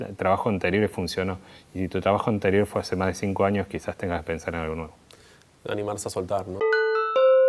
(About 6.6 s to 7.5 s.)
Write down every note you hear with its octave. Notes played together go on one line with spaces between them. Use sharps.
A4
F#6
E6
C5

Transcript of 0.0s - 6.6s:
trabajo anterior y funcionó. Y si tu trabajo anterior fue hace más de cinco años, quizás tengas que pensar en algo nuevo. Animarse a soltar, ¿no?